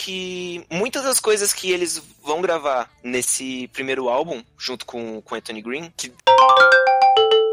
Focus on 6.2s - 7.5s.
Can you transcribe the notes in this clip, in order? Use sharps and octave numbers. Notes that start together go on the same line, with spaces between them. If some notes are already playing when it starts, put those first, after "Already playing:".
C5 A#5
G5 C6
D6
C5 F6
C5 G6
G5
G5
A4
A4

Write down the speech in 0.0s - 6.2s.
que muitas das coisas que eles vão gravar nesse primeiro álbum, junto com com o Anthony Green, que,